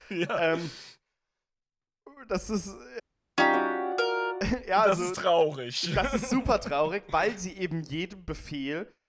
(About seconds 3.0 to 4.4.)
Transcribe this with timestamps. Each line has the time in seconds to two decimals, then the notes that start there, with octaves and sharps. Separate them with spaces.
3.38 G3 C#4 D#4 F4 G4
3.53 F#4 D5 F#5
3.98 A#4